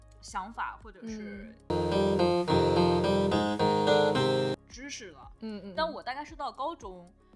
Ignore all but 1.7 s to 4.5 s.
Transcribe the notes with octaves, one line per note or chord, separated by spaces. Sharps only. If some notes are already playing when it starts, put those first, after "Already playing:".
Already playing: F2 D#3
G3
F3
F2 C3 D#3
F3
G3
G#2 G#3
G#2 D#3
D3 D4
C3 C4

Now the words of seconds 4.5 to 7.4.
知识了。嗯嗯，但我大概是到高中，